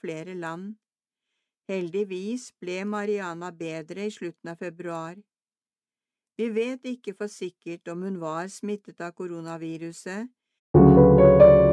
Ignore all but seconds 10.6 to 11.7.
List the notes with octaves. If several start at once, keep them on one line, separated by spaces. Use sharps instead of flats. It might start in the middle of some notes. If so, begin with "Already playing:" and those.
D2 C#3 F#3 F#4
B4
C#5
D5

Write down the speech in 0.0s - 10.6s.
flere land. Heldigvis ble Mariana bedre i slutten av februar. Vi vet ikke for sikkert om hun var smittet av koronaviruset,